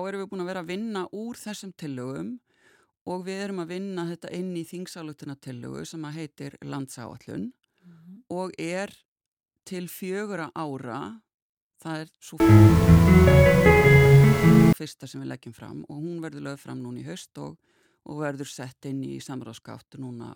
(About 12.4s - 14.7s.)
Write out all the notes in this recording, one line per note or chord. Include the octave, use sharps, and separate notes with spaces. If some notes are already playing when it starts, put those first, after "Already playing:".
Already playing: E4 A4
G#2
E2
E2
F#3
C#3 C#5
E2 B4
E2 G#4
C#3 G#4
C#3
A3
E3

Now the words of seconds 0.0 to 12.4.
erum við búin að vera að vinna úr þessum tillögum og við erum að vinna þetta inn í þingsálutina tillögu sem að heitir landsáallun og er til fjögura ára það er svo